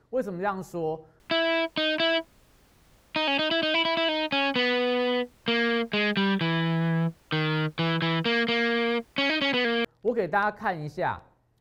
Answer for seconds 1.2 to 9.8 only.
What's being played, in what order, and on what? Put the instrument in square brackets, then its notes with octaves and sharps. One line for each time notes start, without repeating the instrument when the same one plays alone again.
[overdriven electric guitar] E4
D#4
E4
D#4
C#4
D#4
E4
D#4
E4
E4
E4
D#4
C#4
B3
A#3
G#3
G3
E3
D#3
E3
E3
A#3
A#3
C#4
D#4
C#4
B3
A#3